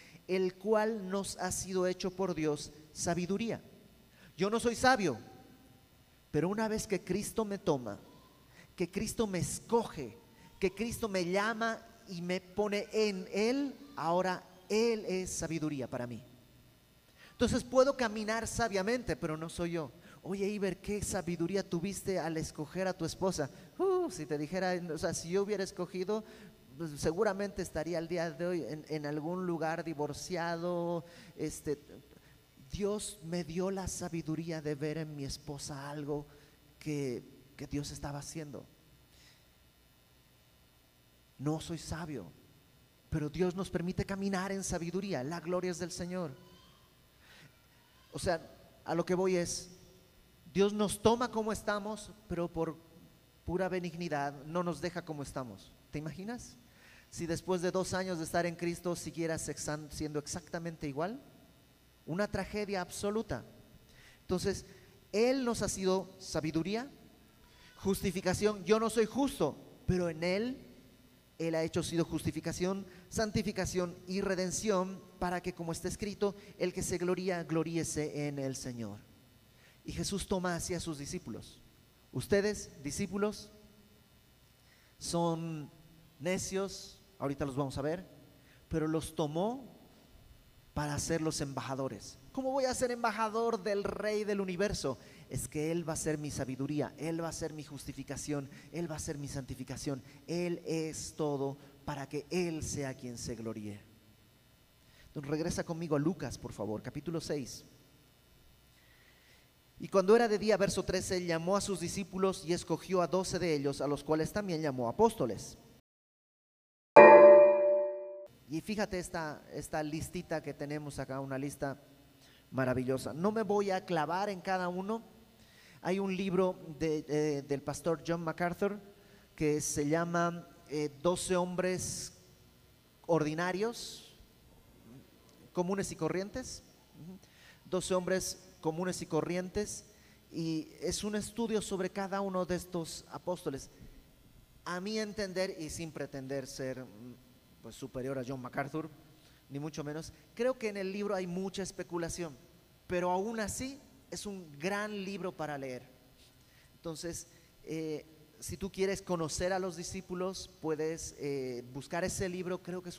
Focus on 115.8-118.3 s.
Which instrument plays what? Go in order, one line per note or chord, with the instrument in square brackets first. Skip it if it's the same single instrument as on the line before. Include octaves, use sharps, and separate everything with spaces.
[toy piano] F4 F#4 D5 A5